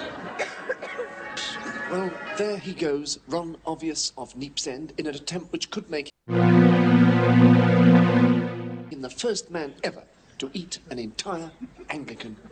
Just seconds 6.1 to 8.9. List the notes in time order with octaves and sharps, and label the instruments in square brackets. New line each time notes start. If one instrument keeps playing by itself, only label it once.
[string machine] A#2 F3 B3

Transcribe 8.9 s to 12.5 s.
him the first man ever to eat an entire Anglican